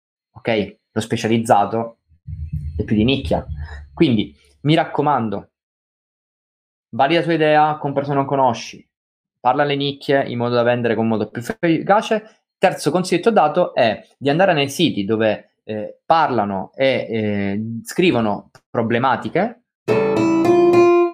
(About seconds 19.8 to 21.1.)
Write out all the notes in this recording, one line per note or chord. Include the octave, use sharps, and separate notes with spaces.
E2 C#3 E3 G3 A4
E4
F4
F4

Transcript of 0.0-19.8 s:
Ok? Lo specializzato è più di nicchia. Quindi mi raccomando, valida la tua idea con persone che non conosci, parla alle nicchie in modo da vendere con modo più efficace. Terzo consiglio che ho dato è di andare nei siti dove eh, parlano e eh, scrivono problematiche